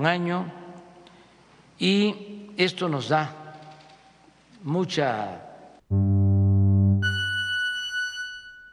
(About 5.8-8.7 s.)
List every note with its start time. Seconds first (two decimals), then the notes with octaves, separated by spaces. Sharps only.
5.90 G2
7.02 F#6